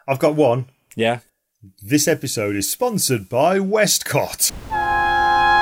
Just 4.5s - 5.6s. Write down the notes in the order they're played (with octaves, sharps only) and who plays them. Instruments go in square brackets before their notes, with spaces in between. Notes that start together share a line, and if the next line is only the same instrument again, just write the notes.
[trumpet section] C4 F4 G#5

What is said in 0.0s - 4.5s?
I've got one. Yeah, This episode is sponsored by Westcott.